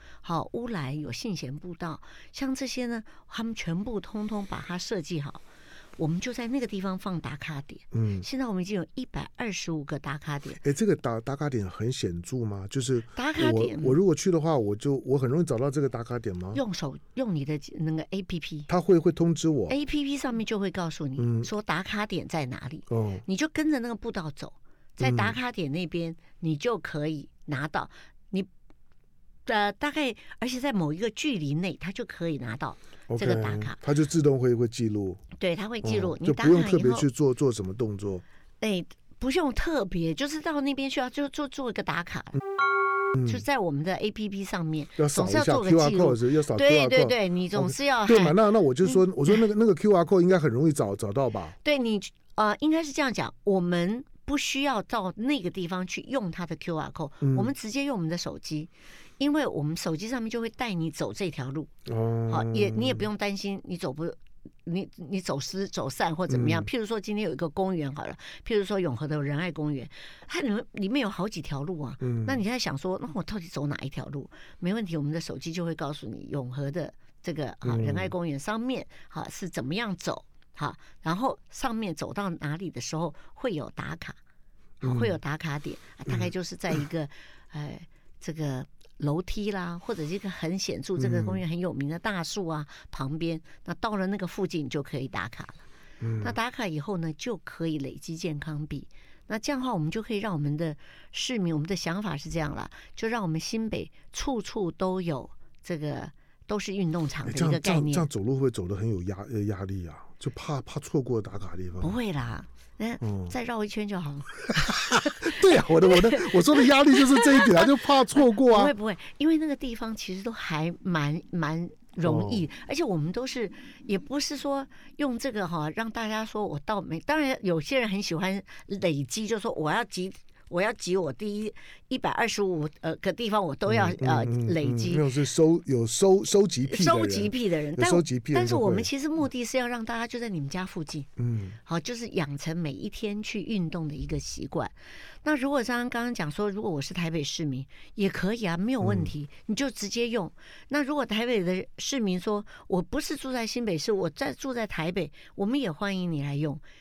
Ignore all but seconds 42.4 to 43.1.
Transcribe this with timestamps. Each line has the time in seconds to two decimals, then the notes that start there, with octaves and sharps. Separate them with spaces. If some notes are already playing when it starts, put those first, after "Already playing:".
Already playing: G4
42.58 C#6 F6 C#7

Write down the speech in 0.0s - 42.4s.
好，乌来有信贤步道，像这些呢，他们全部通通把它设计好。我们就在那个地方放打卡点。嗯，现在我们已经有一百二十五个打卡点。哎，这个打打卡点很显著吗？就是打卡点，我如果去的话，我就我很容易找到这个打卡点吗？用手用你的那个 APP，他会会通知我。APP 上面就会告诉你说打卡点在哪里。哦，你就跟着那个步道走，在打卡点那边，你就可以拿到。呃，大概，而且在某一个距离内，他就可以拿到这个打卡，他就自动会会记录。对，他会记录，你就不用特别去做做什么动作。哎，不用特别，就是到那边需要就做做一个打卡，